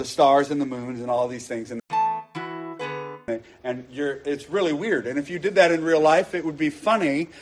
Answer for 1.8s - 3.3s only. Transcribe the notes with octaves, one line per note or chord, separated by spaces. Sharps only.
E2 A3 A5
E3 E4 F#4
D3 B3 G#4 B4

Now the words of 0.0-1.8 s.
the stars and the moons and all these things, and